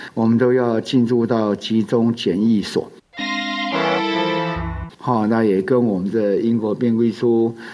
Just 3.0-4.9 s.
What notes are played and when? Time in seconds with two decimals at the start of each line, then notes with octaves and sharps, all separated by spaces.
3.19 G#3 C4 D4 F5 C6 A#6
3.72 E3 G3 B3 C#4 E4 A4 A#4 A5
4.12 E3 F3
4.56 C2 F#2